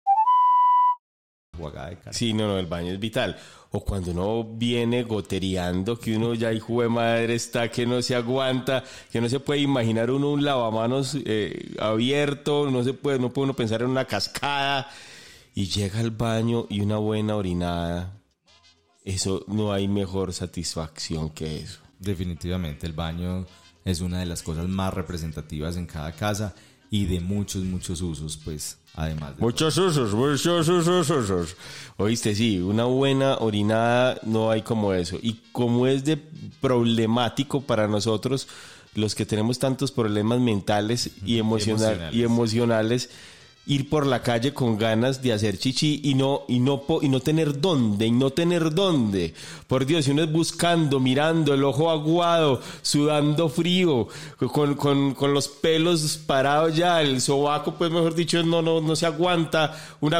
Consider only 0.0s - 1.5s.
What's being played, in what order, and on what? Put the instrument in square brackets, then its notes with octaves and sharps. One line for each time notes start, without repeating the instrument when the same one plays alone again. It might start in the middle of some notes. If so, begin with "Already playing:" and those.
[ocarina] G5
A5
B5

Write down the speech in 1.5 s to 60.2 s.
jugada de cara. Sí, no, no, el baño es vital. O cuando uno viene gotereando, que uno ya hijo de madre está, que no se aguanta, que no se puede imaginar uno un lavamanos eh, abierto, no se puede, no puede uno pensar en una cascada, y llega al baño y una buena orinada. Eso no hay mejor satisfacción que eso. Definitivamente el baño es una de las cosas más representativas en cada casa y de muchos, muchos usos, pues, además de... Muchos usos, muchos usos, usos. Oíste, sí, una buena orinada no hay como eso. Y como es de problemático para nosotros, los que tenemos tantos problemas mentales y, emocional, emocionales. y emocionales, ir por la calle con ganas de hacer chichi y no, y no, y no tener dónde, y no tener dónde. Por Dios, si uno es buscando, mirando, el ojo aguado, sudando frío, con, con, con los pelos parados ya, el sobaco, pues mejor dicho, no, no, no se aguanta una